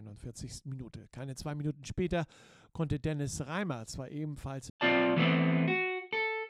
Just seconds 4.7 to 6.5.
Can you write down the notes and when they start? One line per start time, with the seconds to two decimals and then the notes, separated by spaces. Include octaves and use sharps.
4.81 B1 G#3 C4 F4 D5 A5
5.16 E3 A3 B3 C4
5.68 F#4
6.13 A4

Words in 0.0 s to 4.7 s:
41. Minute. Keine zwei Minuten später konnte Dennis Reimer zwar ebenfalls